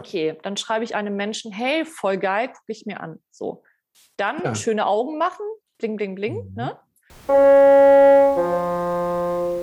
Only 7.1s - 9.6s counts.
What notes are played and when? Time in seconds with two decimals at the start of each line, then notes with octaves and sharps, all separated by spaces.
7.29 C#4
8.37 F3